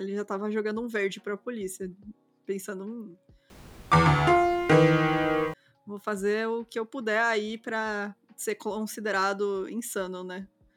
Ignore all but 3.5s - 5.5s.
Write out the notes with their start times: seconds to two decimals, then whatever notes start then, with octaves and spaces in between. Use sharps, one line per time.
3.92 E2 D6
4.06 D2
4.27 F4
4.69 D#3 E3